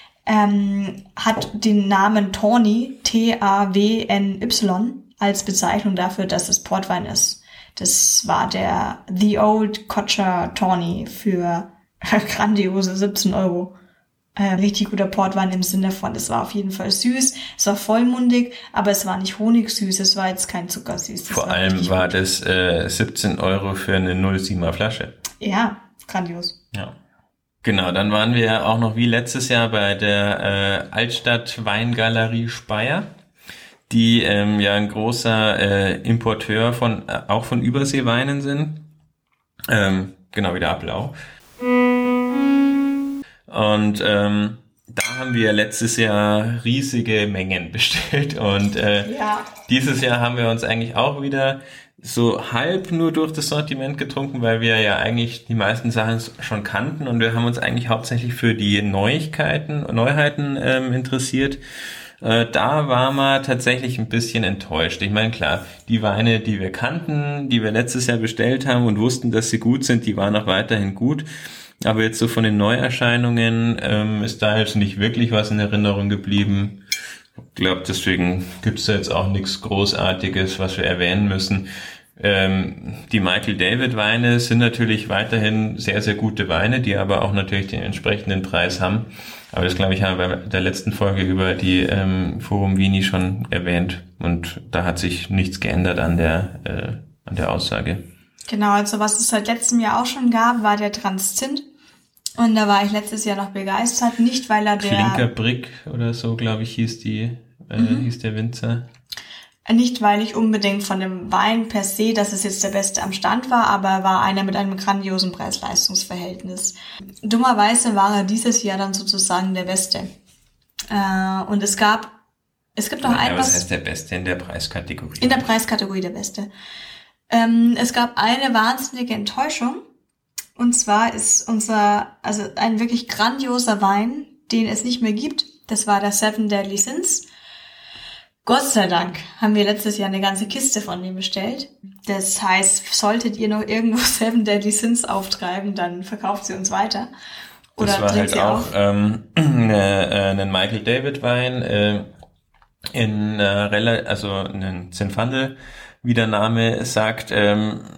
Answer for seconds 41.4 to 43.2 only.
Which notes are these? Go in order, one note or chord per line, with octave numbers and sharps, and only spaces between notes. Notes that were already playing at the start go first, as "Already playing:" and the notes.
B3
C#4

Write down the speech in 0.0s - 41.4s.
ähm, hat den Namen Tawny, T-A-W-N-Y, als Bezeichnung dafür, dass es Portwein ist. Das war der The Old Kocher Tawny für grandiose 17 Euro. Äh, richtig guter Portwein im Sinne von, es war auf jeden Fall süß, es war vollmundig, aber es war nicht honigsüß, es war jetzt kein Zuckersüß. Vor war allem war gut. das äh, 17 Euro für eine 07er Flasche. Ja, grandios. Ja. Genau, dann waren wir auch noch wie letztes Jahr bei der äh, Altstadt Weingalerie Speyer, die ähm, ja ein großer äh, Importeur von äh, auch von Überseeweinen sind. Ähm, genau wie der Ablau.